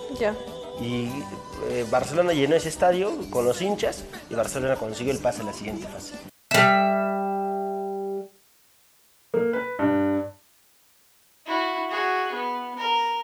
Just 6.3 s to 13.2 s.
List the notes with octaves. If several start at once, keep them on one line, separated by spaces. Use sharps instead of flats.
G3 E5
A#3
B4
G2
E4 F#4
F#4 G#4
B3
A#4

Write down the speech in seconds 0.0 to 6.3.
Ya. Y eh, Barcelona llenó ese estadio con los hinchas y Barcelona consiguió el pase a la siguiente fase.